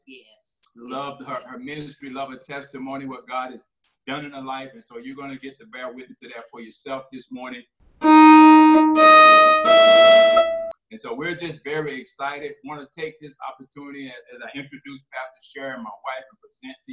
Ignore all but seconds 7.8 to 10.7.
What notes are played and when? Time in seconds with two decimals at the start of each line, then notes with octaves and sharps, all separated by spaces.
8.05 D#4
8.98 D#5
9.67 E5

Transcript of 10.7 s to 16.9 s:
And so we're just very excited. Want to take this opportunity as, I introduce Pastor Sharon, my wife, and present to